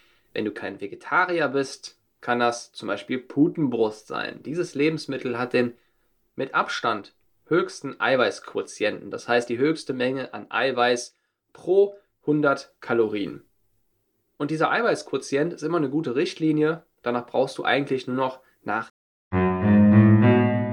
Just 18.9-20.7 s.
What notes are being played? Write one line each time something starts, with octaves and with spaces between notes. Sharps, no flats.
F#2
G#2
A2
B2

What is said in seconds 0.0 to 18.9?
Wenn du kein Vegetarier bist, kann das zum Beispiel Putenbrust sein. Dieses Lebensmittel hat den mit Abstand höchsten Eiweißquotienten, das heißt die höchste Menge an Eiweiß pro 100 Kalorien. Und dieser Eiweißquotient ist immer eine gute Richtlinie, danach brauchst du eigentlich nur noch nach